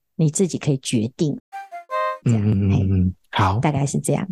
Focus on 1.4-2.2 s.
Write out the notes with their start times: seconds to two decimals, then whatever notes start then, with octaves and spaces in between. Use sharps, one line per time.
1.53 G5
1.72 F5
1.91 C5 D#5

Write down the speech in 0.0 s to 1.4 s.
你自己可以决定。